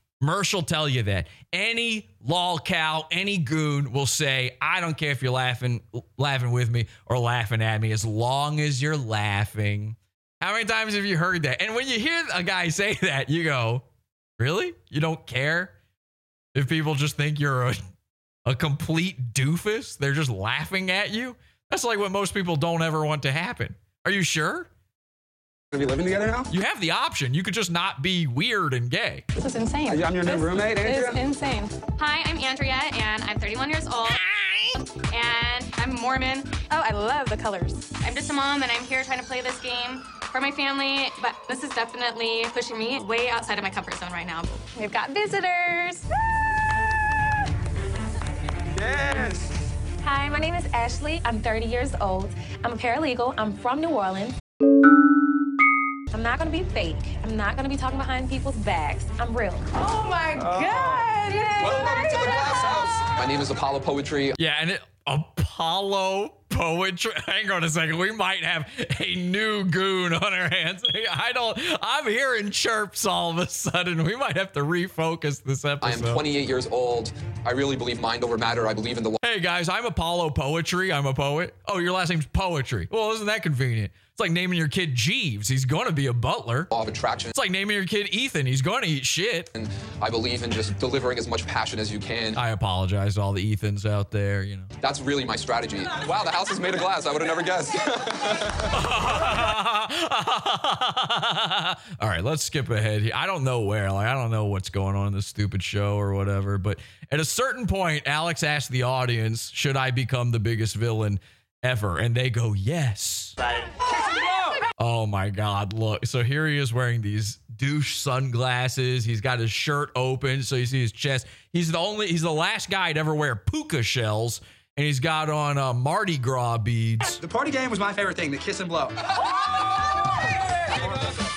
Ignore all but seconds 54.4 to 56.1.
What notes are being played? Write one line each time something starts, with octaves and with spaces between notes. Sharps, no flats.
C#4 A4 C#5
D4 E6 F#6
D#6 C7 C#7